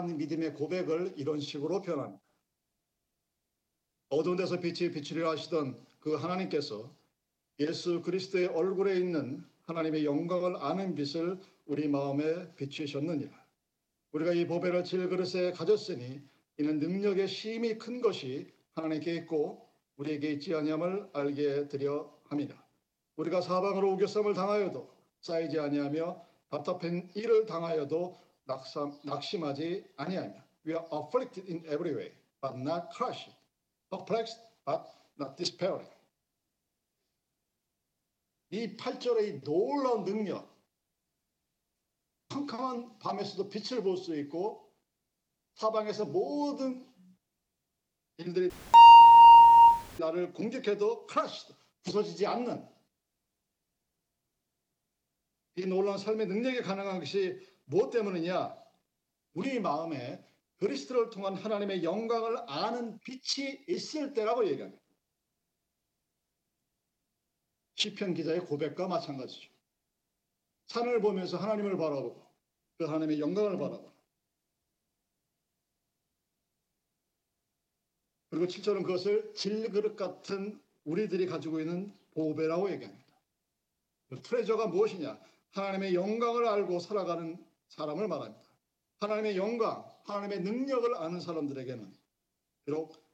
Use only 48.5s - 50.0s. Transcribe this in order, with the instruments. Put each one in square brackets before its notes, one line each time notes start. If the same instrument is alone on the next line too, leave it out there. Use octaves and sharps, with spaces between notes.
[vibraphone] A#5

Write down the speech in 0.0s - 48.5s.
한 믿음의 고백을 이런 식으로 표현합니다. 어두운 데서 빛이 비추려 하시던 그 하나님께서 예수 그리스도의 얼굴에 있는 하나님의 영광을 아는 빛을 우리 마음에 비추셨느니라. 우리가 이 보배를 질그릇에 가졌으니 이는 능력의 심이 큰 것이 하나님께 있고 우리에게 있지 아니함을 알게 되려 함이라. 우리가 사방으로 우겨쌈을 당하여도 쌓이지 아니하며 답답한 일을 당하여도 낙삼, 낙심하지 아니하며 We are afflicted in every way, but not crushed. Perplexed, but not despairing. 이 8절의 이 놀라운 능력, 캄캄한 밤에서도 빛을 볼수 있고 사방에서 모든 일들이